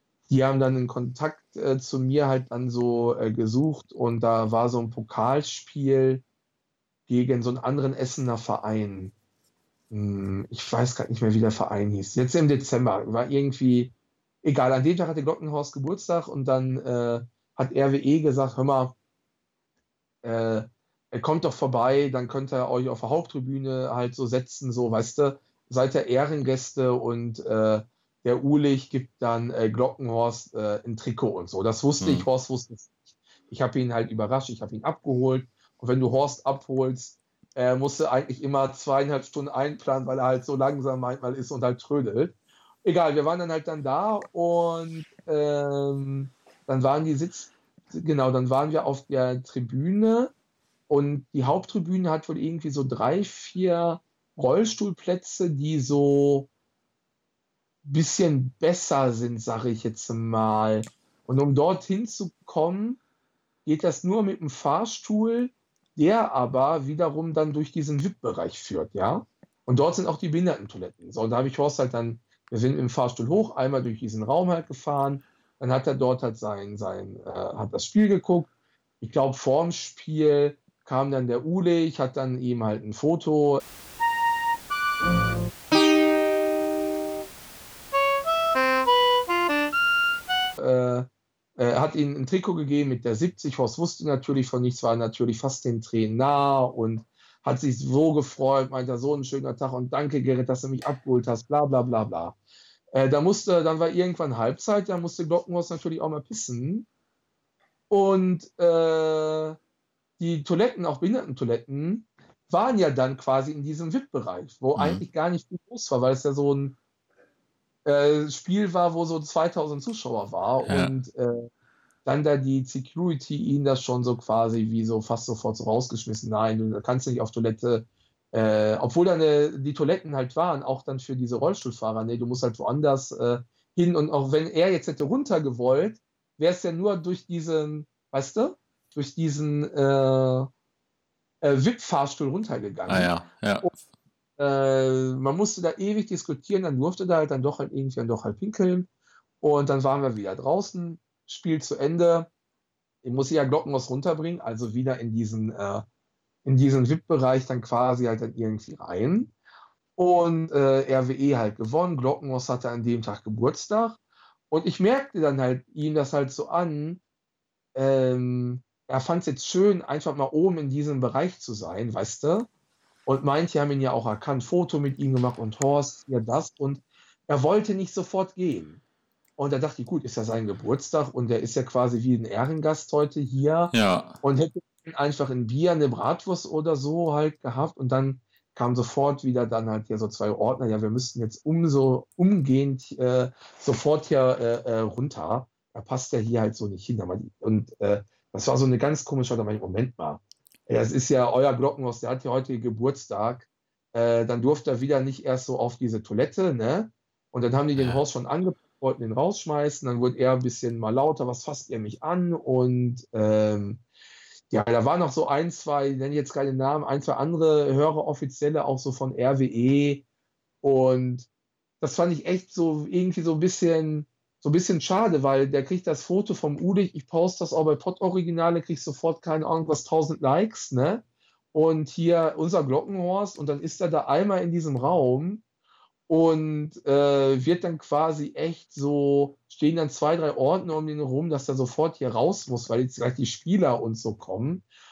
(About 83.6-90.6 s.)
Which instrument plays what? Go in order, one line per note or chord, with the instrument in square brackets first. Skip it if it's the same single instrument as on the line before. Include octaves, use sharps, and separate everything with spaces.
[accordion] A#5
D6 F#6
[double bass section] A1 F3
[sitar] D#4 G4
[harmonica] C#5
E5
C4
B4
F4
D4
F6
F#5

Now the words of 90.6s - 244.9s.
äh, äh, hat ihnen ein Trikot gegeben mit der 70. Horst wusste natürlich von nichts, war natürlich fast den Tränen nah und hat sich so gefreut, meinte so ein schöner Tag und danke Gerrit, dass du mich abgeholt hast, bla bla bla bla. Äh, da musste, dann war irgendwann Halbzeit, da musste Glockenhaus natürlich auch mal pissen. Und äh, die Toiletten, auch Behindertentoiletten, waren ja dann quasi in diesem VIP-Bereich, wo mhm. eigentlich gar nicht viel los war, weil es ja so ein äh, Spiel war, wo so 2000 Zuschauer war ja. und äh, dann da die Security ihn das schon so quasi wie so fast sofort so rausgeschmissen. Nein, du kannst nicht auf Toilette, äh, obwohl dann äh, die Toiletten halt waren, auch dann für diese Rollstuhlfahrer, nee, du musst halt woanders äh, hin und auch wenn er jetzt hätte runtergewollt, wäre es ja nur durch diesen, weißt du, durch diesen äh, äh, VIP-Fahrstuhl runtergegangen. Ah ja, ja. Und äh, man musste da ewig diskutieren, dann durfte da halt dann doch halt irgendwann doch halt pinkeln. Und dann waren wir wieder draußen, Spiel zu Ende. Ich muss ja Glockenhaus runterbringen, also wieder in diesen, äh, in diesen VIP-Bereich dann quasi halt dann irgendwie rein. Und äh, RWE halt gewonnen. Glockenhaus hatte an dem Tag Geburtstag. Und ich merkte dann halt ihm das halt so an. Ähm, er fand es jetzt schön, einfach mal oben in diesem Bereich zu sein, weißt du? Und manche haben ihn ja auch erkannt, Foto mit ihm gemacht und Horst, ja das. Und er wollte nicht sofort gehen. Und da dachte ich, gut, ist ja sein Geburtstag und er ist ja quasi wie ein Ehrengast heute hier. Ja. Und hätte einfach ein Bier, eine Bratwurst oder so halt gehabt. Und dann kam sofort wieder dann halt hier so zwei Ordner, ja, wir müssten jetzt umso umgehend äh, sofort hier äh, äh, runter. Da passt ja hier halt so nicht hin. Und äh, das war so eine ganz komische, da Moment mal ja, es ist ja euer Glockenhaus, der hat ja heute Geburtstag. Äh, dann durfte er wieder nicht erst so auf diese Toilette, ne? Und dann haben die den Horst schon angepasst, wollten ihn rausschmeißen. Dann wurde er ein bisschen mal lauter, was fasst ihr mich an? Und ähm, ja, da waren noch so ein, zwei, ich nenne jetzt keine Namen, ein, zwei andere Hörer Offizielle, auch so von RWE. Und das fand ich echt so irgendwie so ein bisschen so ein bisschen schade, weil der kriegt das Foto vom Udig, ich poste das auch bei Pod-Originale, kriegt sofort keine Ahnung was 1000 Likes, ne? Und hier unser Glockenhorst und dann ist er da einmal in diesem Raum und äh, wird dann quasi echt so, stehen dann zwei, drei Ordner um ihn herum, dass er sofort hier raus muss, weil jetzt gleich die Spieler und so kommen.